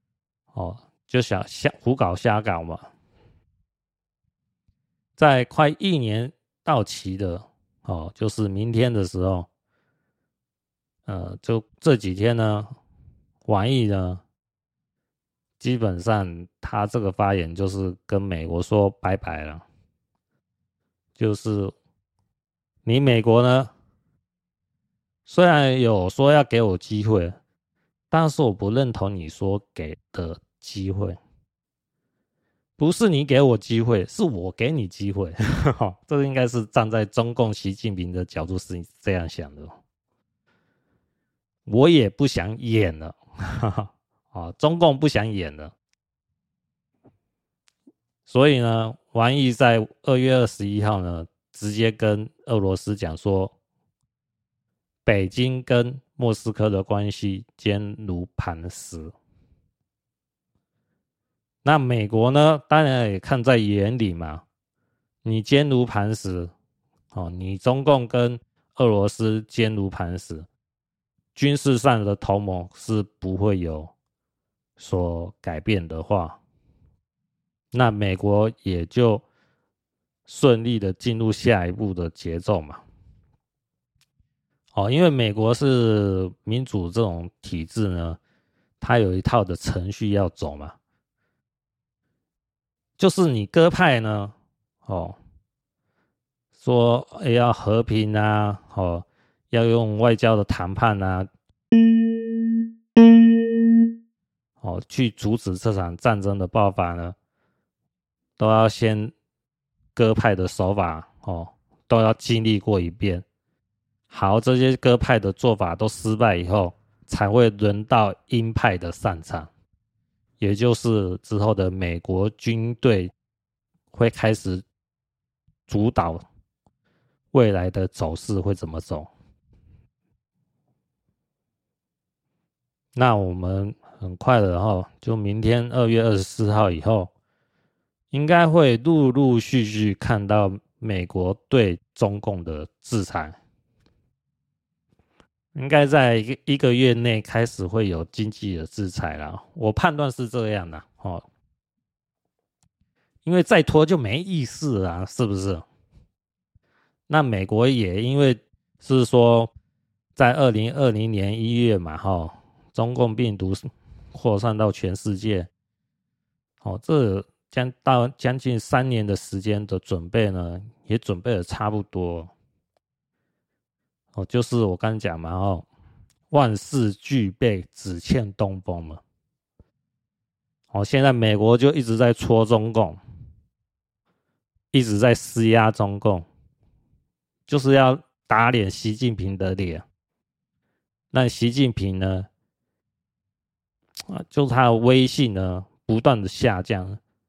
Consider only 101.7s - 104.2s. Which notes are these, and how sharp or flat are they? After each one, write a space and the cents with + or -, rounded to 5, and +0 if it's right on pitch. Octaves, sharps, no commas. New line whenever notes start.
A#3 -45
A#3 -30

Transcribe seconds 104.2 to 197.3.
哦，去阻止这场战争的爆发呢，都要先鸽派的手法哦，都要经历过一遍。好，这些鸽派的做法都失败以后。才会轮到鹰派的上场，也就是之后的美国军队会开始主导未来的走势会怎么走。那我们很快的哈，就明天二月二十四号以后，应该会陆陆续续看到美国对中共的制裁。应该在一个一个月内开始会有经济的制裁了，我判断是这样的哦。因为再拖就没意思了，是不是？那美国也因为是说，在二零二零年一月嘛，哈，中共病毒扩散到全世界，哦，这将到将近三年的时间的准备呢，也准备的差不多。哦，就是我刚讲嘛，哦，万事俱备，只欠东风嘛。哦，现在美国就一直在戳中共，一直在施压中共，就是要打脸习近平的脸。那习近平呢？啊，就是他的威信呢，不断的下降。